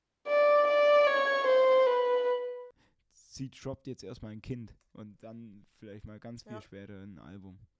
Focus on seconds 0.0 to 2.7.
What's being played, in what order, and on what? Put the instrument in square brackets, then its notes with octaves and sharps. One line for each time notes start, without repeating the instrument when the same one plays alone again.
[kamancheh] D5
D5
C#5
C5
B4